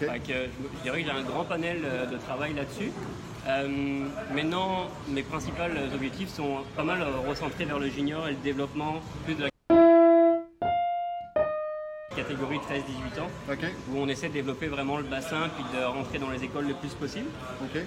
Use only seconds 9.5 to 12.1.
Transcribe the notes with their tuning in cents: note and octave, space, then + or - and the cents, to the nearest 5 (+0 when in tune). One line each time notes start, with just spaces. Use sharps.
E4 +25
F5 +0
D#5 -25